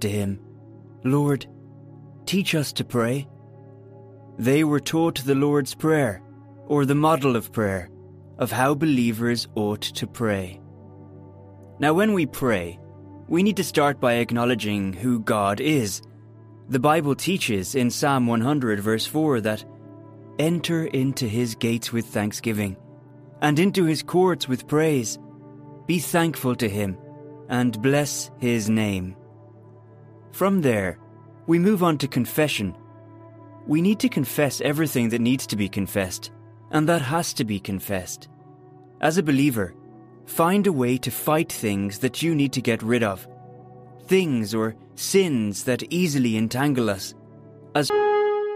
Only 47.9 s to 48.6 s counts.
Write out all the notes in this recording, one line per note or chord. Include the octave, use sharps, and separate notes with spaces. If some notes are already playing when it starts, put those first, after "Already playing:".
Already playing: G#4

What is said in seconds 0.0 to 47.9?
to him, Lord, teach us to pray. They were taught the Lord's Prayer, or the model of prayer, of how believers ought to pray. Now, when we pray, we need to start by acknowledging who God is. The Bible teaches in Psalm 100, verse 4, that enter into his gates with thanksgiving, and into his courts with praise. Be thankful to him, and bless his name. From there, we move on to confession. We need to confess everything that needs to be confessed, and that has to be confessed. As a believer, find a way to fight things that you need to get rid of. Things or sins that easily entangle us. As